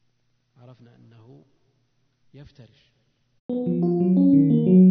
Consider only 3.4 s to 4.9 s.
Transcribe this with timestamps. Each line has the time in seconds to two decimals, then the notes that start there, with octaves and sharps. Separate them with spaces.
3.49 B3
3.66 F3
3.83 F4
4.00 F#3
4.17 C#4
4.33 D#3
4.50 A#3
4.66 F#3